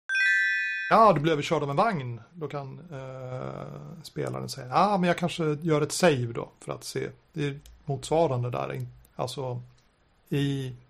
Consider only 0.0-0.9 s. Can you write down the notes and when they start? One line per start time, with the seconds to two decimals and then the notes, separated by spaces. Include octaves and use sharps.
0.09 G6
0.15 D#7
0.20 B6
0.26 A6